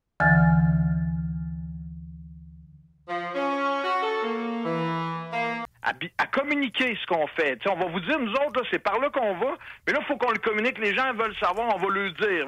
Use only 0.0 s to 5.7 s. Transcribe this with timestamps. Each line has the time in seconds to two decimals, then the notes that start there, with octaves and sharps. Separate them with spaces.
0.20 D2 D3 E3 G#5 F6 A6
3.08 F3
3.35 C#4
3.84 F#4
4.02 A4
4.23 A#3
4.64 E3
5.33 A#3